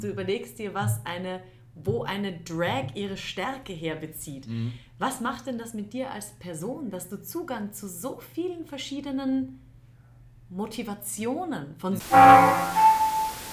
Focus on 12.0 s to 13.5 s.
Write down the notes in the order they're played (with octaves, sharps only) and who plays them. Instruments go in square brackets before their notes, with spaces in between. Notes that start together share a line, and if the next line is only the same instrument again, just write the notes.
[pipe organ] A2 F3 C#4 [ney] G5
[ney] A5